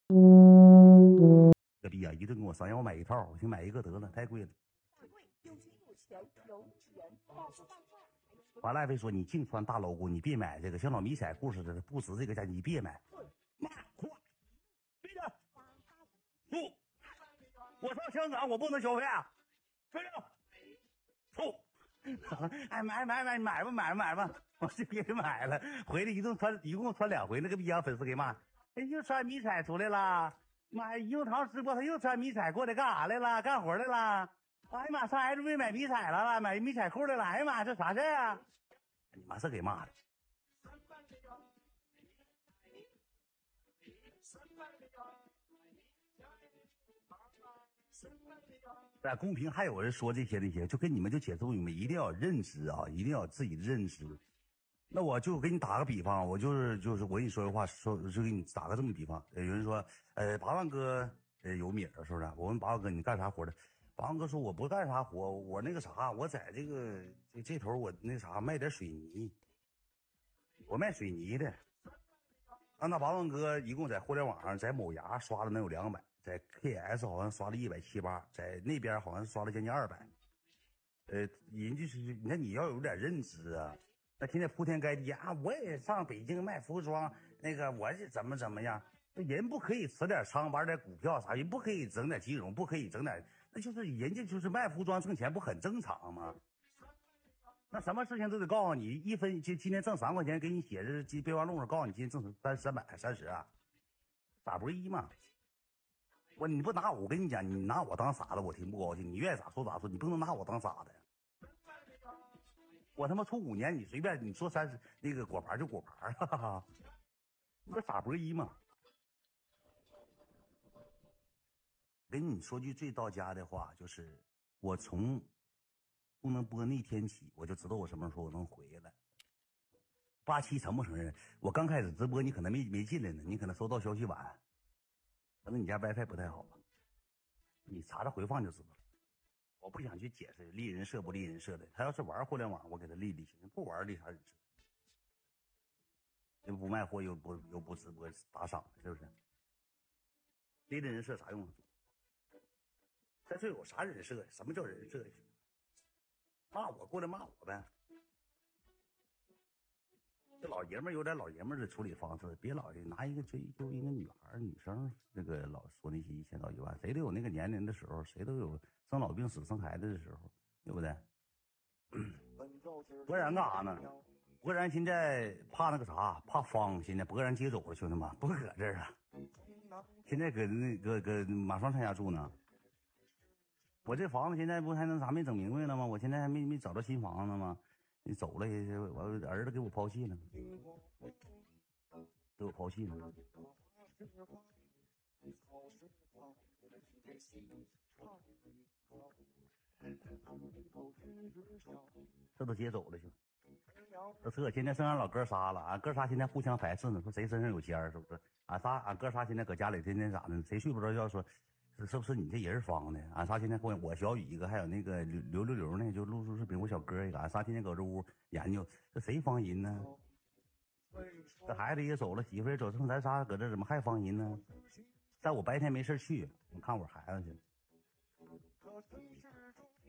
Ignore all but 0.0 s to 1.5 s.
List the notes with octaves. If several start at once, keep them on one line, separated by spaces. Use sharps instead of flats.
F#3
E3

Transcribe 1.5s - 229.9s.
这逼呀，一顿跟我商量，我买一套，我寻思买一个得了，太贵了。完了，爱妃说你净穿大 logo，你别买这个，像老迷彩裤似的，不值这个价，你别买。妈，快，闭着，不，我上香港我不能消费啊，闭着，不。哎，买买买买吧买吧买吧，我就给买了。回来一顿穿一共穿两回，那个逼让粉丝给骂。哎，又穿迷彩出来了。妈呀，樱桃直播他又穿迷彩过来干啥来了？干活来了。哎呀妈，上 LV 买迷彩来了，买迷彩裤来了。哎呀妈，这啥事啊？你妈是给骂的。在公屏还有人说这些那些，就跟你们就解释你们一定要认知啊，一定要有自己的认知。那我就给你打个比方，我就是就是我跟你说句话，说就给你打个这么比方。有人说，呃，八万哥呃有米儿是不是？我问八万哥你干啥活的？八万哥说我不干啥活，我那个啥，我在这个这这头我那啥卖点水泥，我卖水泥的。啊，那八万哥一共在互联网上，在某牙刷了能有两百，在 KS 好像刷了一百七八，在那边好像刷了将近二百。呃，人就是你看你要有点认知啊，那天天铺天盖地啊，我也上北京卖服装，那个我是怎么怎么样，人不可以持点仓玩点股票啥，人不可以整点金融，不可以整点，那就是人家就是卖服装挣钱不很正常吗？那什么事情都得告诉你，一分今今天挣三块钱，给你写着备忘录上告诉你今天挣三三百三十啊，傻不一嘛。我你不拿我，跟你讲，你拿我当傻子，我挺不高兴。你愿意咋说咋说，你不能拿我当傻子。我他妈处五年，你随便你说三十那个果盘就果盘，哈哈哈，你不傻波一吗？跟你说句最到家的话，就是我从不能播那天起，我就知道我什么时候能回来。八七承不承认？我刚开始直播，你可能没没进来呢，你可能收到消息晚，可能你家 WiFi 不太好吧？你查查回放就知道了。我不想去解释立人设不立人设的，他要是玩互联网，我给他立立行；不玩立啥人设？又不卖货，又不又不直播打赏，是不是？立的人设啥用？在这有啥人设？什么叫人设？骂我过来骂我呗。这老爷们儿有点老爷们儿的处理方式，别老拿一个追究一个女孩、女生那个老说那些一千到一万，谁都有那个年龄的时候，谁都有生老病死、生孩子的时候，对不对？博然干啥呢？博然现在怕那个啥，怕方，现在博然接走了，兄弟们，不搁这儿啊，现在搁那搁搁马双他家住呢。我这房子现在不还能啥没整明白了吗？我现在还没没找到新房子吗？你走了也是，我儿子给我抛弃了，给我抛弃了。这都接走了，兄。这这现在剩俺老哥仨了，俺哥仨现在互相排斥呢，说谁身上有尖儿，是不是？俺仨俺哥仨现在搁家里天天咋的？谁睡不着觉说，是是不是你这人方的？俺仨现在我我小雨一个，还有那个刘刘刘刘呢，就录录视频，我小哥一个，俺仨天天搁这屋研究，这谁方人呢？这孩子也走了，媳妇也走，剩咱仨搁这怎么还方人呢？在我白天没事去，我看会孩子去。